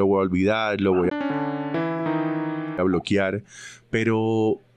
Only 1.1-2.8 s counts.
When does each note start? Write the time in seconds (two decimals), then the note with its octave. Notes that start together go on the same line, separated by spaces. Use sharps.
1.11 D4
1.21 C#4
1.30 D3 D4
1.74 E3 E4
1.99 E4
2.06 D#3 D#4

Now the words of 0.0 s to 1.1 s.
lo voy a olvidar, lo voy